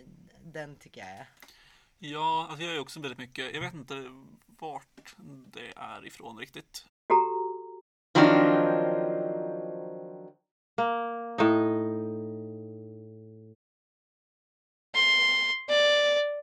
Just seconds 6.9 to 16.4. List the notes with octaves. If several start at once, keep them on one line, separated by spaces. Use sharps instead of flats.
F#4 G4 A4 A#5
D#3 F3 F#3 C4 D4 D#4
A#3
A2 D#4
C6
D5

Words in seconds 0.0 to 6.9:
den tycker jag är. Ja, alltså jag är också väldigt mycket, jag vet inte vart det är ifrån riktigt.